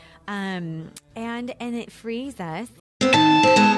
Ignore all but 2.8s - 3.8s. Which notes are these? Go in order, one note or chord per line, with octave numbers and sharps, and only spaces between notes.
B3 C4
D#3 A5
C4 G4
G#3 A3 B3